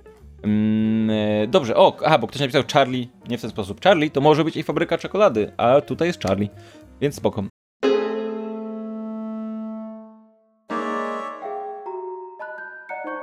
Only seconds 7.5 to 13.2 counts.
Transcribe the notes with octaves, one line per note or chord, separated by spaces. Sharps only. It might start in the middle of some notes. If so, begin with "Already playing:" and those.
A3 C4 G#4 A4
G#3 A#3 D#4 G#4 C#5 D5 E5
G#4 E5 F5 G5
F#4 G4 A#5
D#5 A5 B5 F#6
G6
D5 D#5 F#5 A#5 F#6 C#7
D#4 C5 D5 C#6 G6